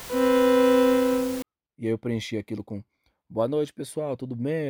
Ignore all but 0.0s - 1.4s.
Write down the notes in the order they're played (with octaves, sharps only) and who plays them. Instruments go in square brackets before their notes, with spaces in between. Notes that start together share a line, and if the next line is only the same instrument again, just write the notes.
[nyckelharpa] C4 B4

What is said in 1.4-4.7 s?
e aí eu preenchi aquilo com Boa noite, pessoal, tudo bem?